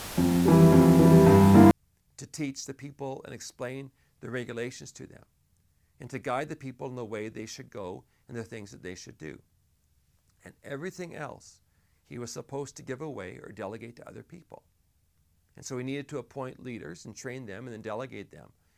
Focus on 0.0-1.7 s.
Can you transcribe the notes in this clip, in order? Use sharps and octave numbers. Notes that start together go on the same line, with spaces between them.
F2
E3 G3
F2
E3
G3
G2
D3 A#3 E4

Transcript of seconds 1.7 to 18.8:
to teach the people and explain the regulations to them, and to guide the people in the way they should go and the things that they should do. And everything else he was supposed to give away or delegate to other people. And so he needed to appoint leaders and train them and then delegate them